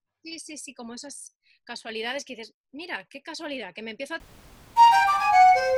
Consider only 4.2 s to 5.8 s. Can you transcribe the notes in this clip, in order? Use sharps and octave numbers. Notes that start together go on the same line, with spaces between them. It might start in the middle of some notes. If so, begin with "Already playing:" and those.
A#5
G5
D6
G#5
F#5
C5